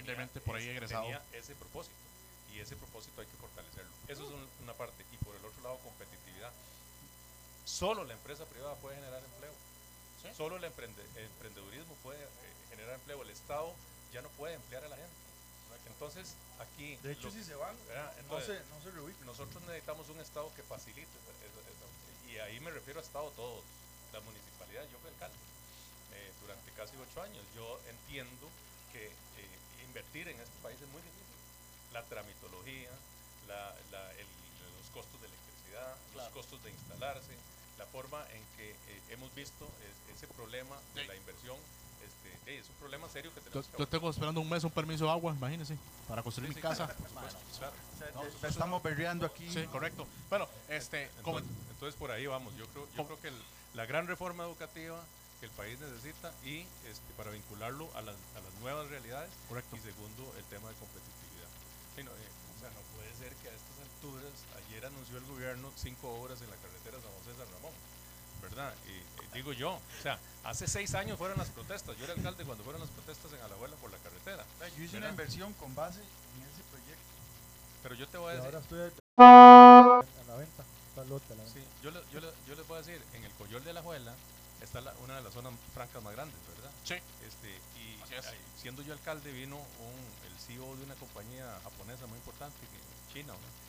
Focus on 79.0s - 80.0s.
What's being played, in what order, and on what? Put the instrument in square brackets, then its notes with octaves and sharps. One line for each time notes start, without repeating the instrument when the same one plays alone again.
[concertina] B3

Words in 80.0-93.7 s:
en la venta. Está lote la venta. Sí, yo, le- yo, le- yo les voy a decir, en el Coyol de la Juela está la- una de las zonas francas más grandes, ¿verdad? Sí. Este, y Así es. ahí, siendo yo alcalde, vino un, el CEO de una compañía japonesa muy importante, que, china, ¿no?